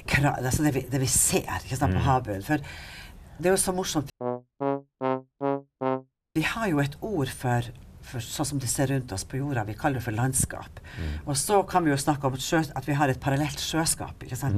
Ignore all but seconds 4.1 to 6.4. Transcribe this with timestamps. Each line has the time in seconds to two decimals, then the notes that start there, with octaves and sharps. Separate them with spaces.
4.20 B2
4.61 C#3
5.02 C3
5.42 C#3
5.82 C3